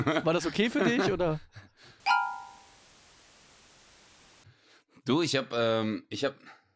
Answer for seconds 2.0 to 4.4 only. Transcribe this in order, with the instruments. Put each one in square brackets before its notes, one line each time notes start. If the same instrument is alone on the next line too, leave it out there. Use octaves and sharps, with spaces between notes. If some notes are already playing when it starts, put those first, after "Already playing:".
[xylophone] G5 G#5 A#5 B5 F6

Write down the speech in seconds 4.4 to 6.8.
Du, ich hab, ähm, ich hab,